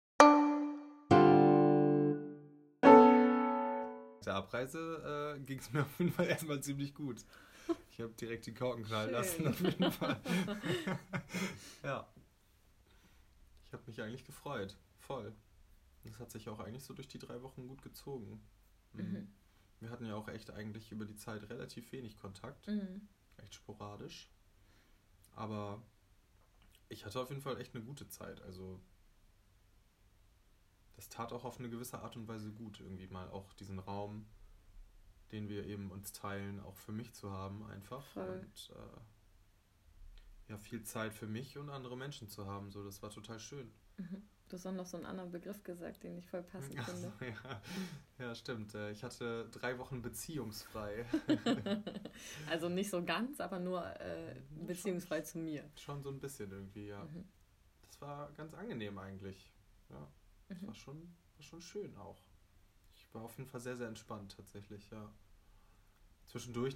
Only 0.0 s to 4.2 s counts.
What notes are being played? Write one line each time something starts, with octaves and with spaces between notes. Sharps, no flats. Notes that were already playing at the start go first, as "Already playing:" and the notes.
D4
D3 G3 C4 F4
B3 C#4 A4